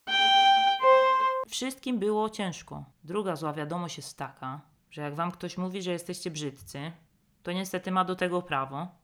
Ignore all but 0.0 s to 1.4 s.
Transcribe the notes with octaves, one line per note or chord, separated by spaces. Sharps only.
G5
C5